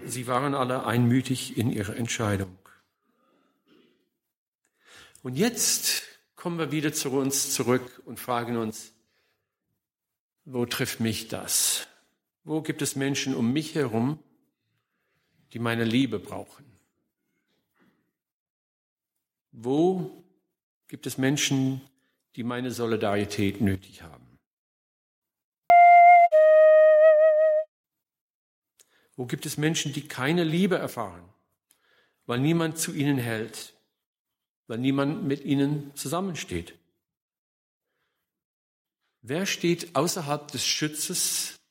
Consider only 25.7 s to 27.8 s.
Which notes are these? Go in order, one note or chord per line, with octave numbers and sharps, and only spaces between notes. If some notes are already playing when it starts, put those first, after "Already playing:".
Already playing: F5
D#5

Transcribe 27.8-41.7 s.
Wo gibt es Menschen, die keine Liebe erfahren, weil niemand zu ihnen hält, weil niemand mit ihnen zusammensteht? Wer steht außerhalb des Schützes